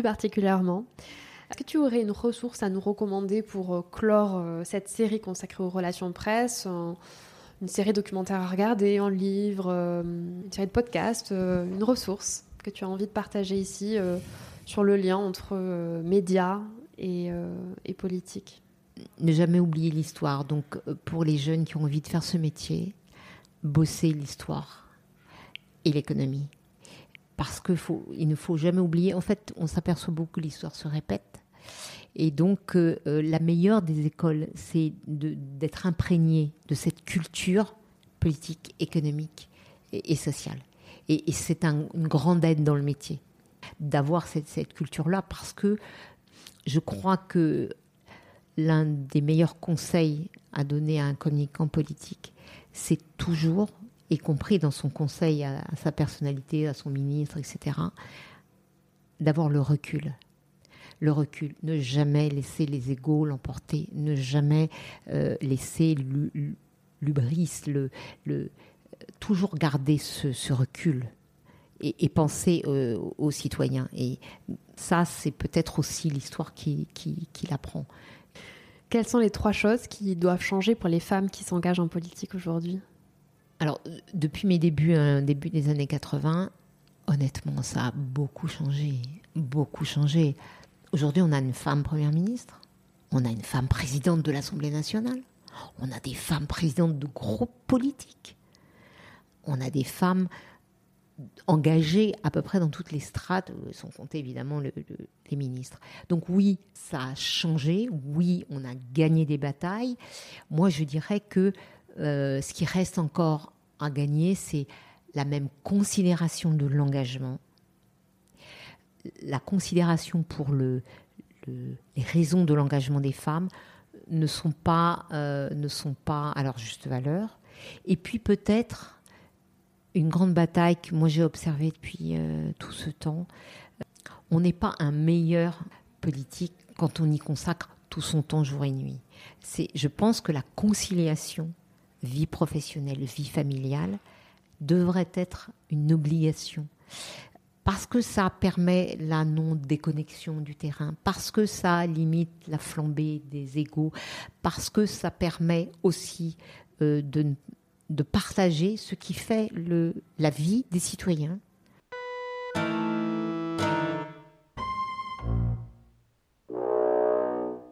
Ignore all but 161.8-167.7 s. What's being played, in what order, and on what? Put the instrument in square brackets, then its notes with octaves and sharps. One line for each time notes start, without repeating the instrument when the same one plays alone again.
[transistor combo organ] B4
[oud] D#3 A3 [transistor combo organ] E3
[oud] D3 D#3 D#4
[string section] C6
A#1
[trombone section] B1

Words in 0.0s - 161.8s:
particulièrement. Est-ce que tu aurais une ressource à nous recommander pour euh, clore cette série consacrée aux relations presse une série documentaire à regarder, un livre, euh, une série de podcasts, euh, une ressource que tu as envie de partager ici euh, sur le lien entre médias et, et, politique Ne jamais oublier l'histoire. Donc, pour les jeunes qui ont envie de faire ce métier, bosser l'histoire et l'économie. Parce qu'il ne faut jamais oublier, en fait, on s'aperçoit beaucoup que l'histoire se répète. Et donc, euh, la meilleure des écoles, c'est d'être imprégné de cette culture politique, économique et, sociale. Et, c'est un, une grande aide dans le métier d'avoir cette, culture-là parce que je crois que l'un des meilleurs conseils à donner à un communicant politique, c'est toujours, y compris dans son conseil à sa personnalité, à son ministre, etc., d'avoir le recul le recul, ne jamais laisser les égaux l'emporter, ne jamais euh, laisser l'ubris, le, le, toujours garder ce, ce recul et, et penser euh, aux citoyens. Et ça, c'est peut-être aussi l'histoire qui, qui, qui l'apprend. Quelles sont les trois choses qui doivent changer pour les femmes qui s'engagent en politique aujourd'hui? Alors, depuis mes débuts, hein, début des années 80, honnêtement, ça a beaucoup changé, beaucoup changé. Aujourd'hui, on a une femme première ministre, on a une femme présidente de l'Assemblée nationale, on a des femmes présidentes de groupes politiques, on a des femmes engagées à peu près dans toutes les strates, sans compter évidemment le, le, les ministres. Donc oui, ça a changé, oui, on a gagné des batailles. Moi, je dirais que euh, ce qui reste encore à gagner, c'est la même considération de l'engagement, la considération pour le, le, les raisons de l'engagement des femmes ne sont pas euh, ne sont pas à leur juste valeur. Et puis peut-être une grande bataille que moi j'ai observée depuis euh, tout ce temps. On n'est pas un meilleur politique quand on y consacre tout son temps jour et nuit. C'est, je pense que la conciliation vie professionnelle, vie familiale devrait être une obligation parce que ça permet la non-déconnexion du terrain, parce que ça limite la flambée des égaux, parce que ça permet aussi euh, de, partager ce qui fait la vie des citoyens,